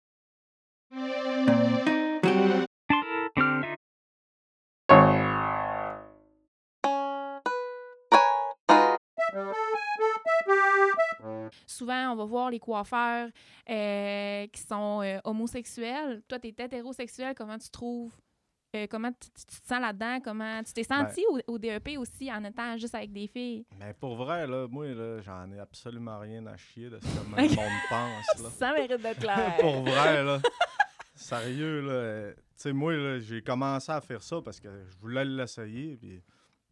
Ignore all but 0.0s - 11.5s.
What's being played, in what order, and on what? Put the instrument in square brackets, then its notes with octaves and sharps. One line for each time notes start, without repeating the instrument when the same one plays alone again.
[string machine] C4 D5
[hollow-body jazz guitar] A#2
D#4
[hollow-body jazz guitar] F#3 F#4 G4 [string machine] G3 C4 F#5
[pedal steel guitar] D4 A5 C6
E4 A4 A#4
D3 C4 G4 F6
D3 D#4 F4 E5
[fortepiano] G#1 C#5
[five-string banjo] C#4
B4
A#4 B4 C#5 G#5
G#3 D#4 F4 F#4 B4
[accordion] E5
G3
A4
G#5
A4
E5
G4
E5
A2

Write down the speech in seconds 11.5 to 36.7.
Souvent, on va voir les coiffeurs euh, qui sont euh, homosexuels. Toi, t'es hétérosexuel, comment tu trouves... euh, comment tu, tu- tu te sens là-dedans? Comment tu t'es senti au, au DEP aussi en étant juste avec des filles? Mais pour vrai, là, moi, là, j'en ai absolument rien à chier de ce que le monde pense. Là. Ça mérite d'être clair. pour vrai, là. sérieux, là, tu sais, moi, là, j'ai commencé à faire ça parce que je voulais l'essayer, puis